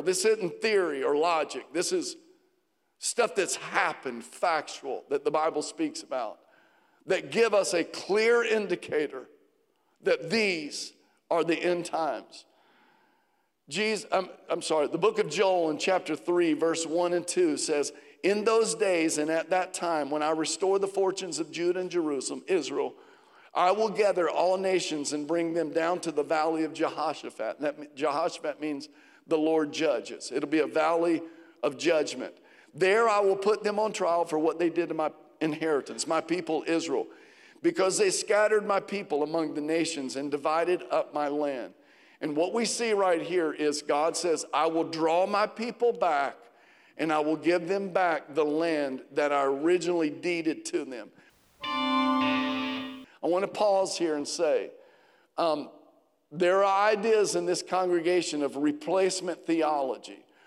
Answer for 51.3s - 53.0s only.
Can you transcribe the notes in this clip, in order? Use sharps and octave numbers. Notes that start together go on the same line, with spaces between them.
C4 D4 D5 C6
A2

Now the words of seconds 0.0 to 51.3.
This isn't theory or logic. This is stuff that's happened, factual, that the Bible speaks about, that give us a clear indicator that these are the end times. Jesus, I'm, I'm sorry, the book of Joel in chapter 3, verse 1 and 2 says, In those days and at that time, when I restore the fortunes of Judah and Jerusalem, Israel, I will gather all nations and bring them down to the valley of Jehoshaphat. That Jehoshaphat means the Lord judges. It'll be a valley of judgment. There I will put them on trial for what they did to my inheritance, my people Israel because they scattered my people among the nations and divided up my land. And what we see right here is God says, I will draw my people back and I will give them back the land that I originally deeded to them.